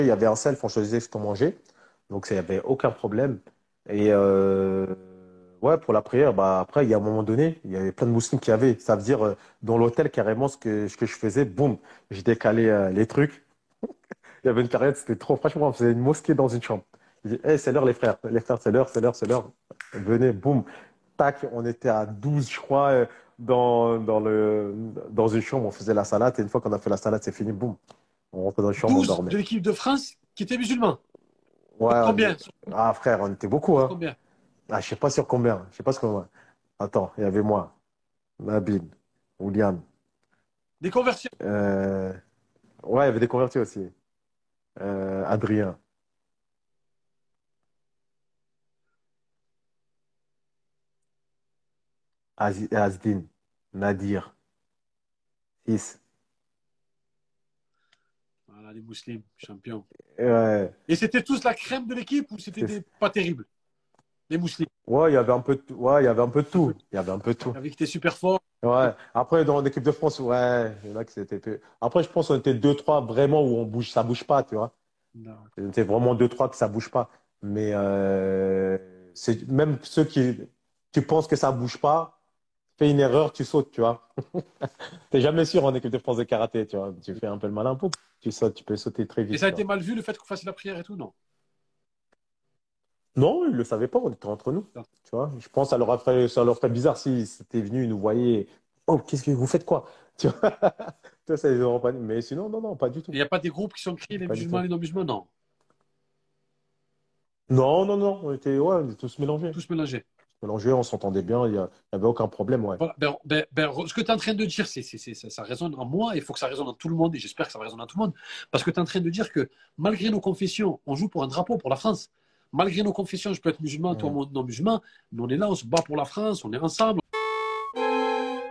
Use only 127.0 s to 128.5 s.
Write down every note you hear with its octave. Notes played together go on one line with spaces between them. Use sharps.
A4 C#6
C4 A4 B4 C5 G5 G#5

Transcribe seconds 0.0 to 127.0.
Il y avait un self, on choisissait ce qu'on mangeait. Donc, il n'y avait aucun problème. Et euh, ouais, pour la prière, bah, après, il y a un moment donné, il y avait plein de musulmans qui avaient. Ça veut dire, euh, dans l'hôtel, carrément, ce que, je faisais, boum, j'ai décalé euh, les trucs. Il y avait une période, c'était trop. Franchement, on faisait une mosquée dans une chambre. Je dis, hey, c'est l'heure, les frères. Les frères, c'est l'heure, c'est l'heure, c'est l'heure. Venez, boum. Tac, on était à 12, je crois, dans, dans le, dans une chambre. On faisait la salade. Et une fois qu'on a fait la salade, c'est fini, boum. On rentrait dans la chambre, on 12 dormait. de l'équipe de France qui étaient musulmans. Ouais, Combien Ah, frère, on était beaucoup, hein. Combien Ah, je sais pas sur combien. Je sais pas sur combien. Attends, il y avait moi, Nabil, William. Des conversions. Euh... Ouais, il y avait des convertis aussi. Euh, Adrien. Azdin. Nadir. 6. Voilà, les musulmans, champions. Ouais. Et c'était tous la crème de l'équipe ou c'était des- pas terrible Les musulmans. Ouais, il y avait un peu de tout. Ouais, il y avait un peu de tout. Il y avait un peu de tout. Qui étaient super forts. Ouais. Après, dans l'équipe de France, ouais, a qui c'était peu. Après, je pense qu'on était deux, trois vraiment où on bouge, ça bouge pas, tu vois. Non. C'était vraiment deux, trois que ça bouge pas. Mais euh, c'est même ceux qui, tu penses que ça bouge pas, fais une erreur, tu sautes, tu vois. T'es jamais sûr en équipe de France de karaté, tu vois. Tu fais un peu le malin, pouf, tu sautes, tu peux sauter très vite. Et ça a été mal vu le fait qu'on fasse la prière et tout, non? Non, ils le savaient pas, on était entre nous. Non. Tu vois, je pense que ça leur a fait, ça leur fait bizarre s'ils étaient venus, ils nous voyaient. Oh, qu'est-ce que vous faites quoi? Tu vois, Toi, ça les aura pas. Mais sinon, non, non, pas du tout. Il n'y a pas des groupes qui sont créés, les Pas musulmans, les non-musulmans, non? Non, non, non, on était, ouais, on était tous mélangés. Tous mélangés. Mélangés, on s'entendait bien, il y a- il y avait aucun problème, ouais. Voilà. Ben, ben, ben, ce que tu es en train de dire, c'est, c'est, c'est- ça, ça résonne en moi, il faut que ça résonne en tout le monde, et j'espère que ça va résonner en tout le monde, parce que tu es en train de dire que malgré nos confessions, on joue pour un drapeau, pour la France. Malgré nos confessions, je peux être musulman, toi Ouais. non musulman, mais on est là, on se bat pour la France, on est ensemble,